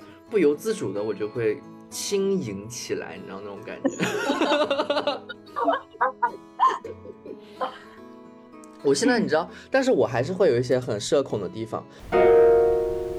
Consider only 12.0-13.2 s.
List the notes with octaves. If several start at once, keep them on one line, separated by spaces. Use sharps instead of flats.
F4 F#4 A#4 D#5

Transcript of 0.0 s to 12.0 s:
不由自主的，我就会轻盈起来，你知道那种感觉。我现在你知道，但是我还是会有一些很社恐的地方，